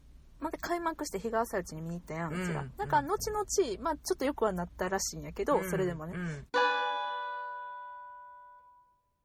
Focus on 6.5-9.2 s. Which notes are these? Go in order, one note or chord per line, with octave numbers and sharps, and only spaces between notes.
B4 D5 G#5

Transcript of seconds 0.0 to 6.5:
また開幕して日が浅いうちに見に行ったやんうちら、うん。なんか後々、まあ、ちょっとよくはなったらしいんやけど、うん。それでもね、うん。